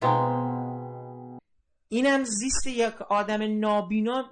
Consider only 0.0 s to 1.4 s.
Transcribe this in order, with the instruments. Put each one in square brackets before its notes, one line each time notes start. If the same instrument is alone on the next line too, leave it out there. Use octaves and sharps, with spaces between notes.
[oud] B2 B3 [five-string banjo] D#3 G#3 C4 F4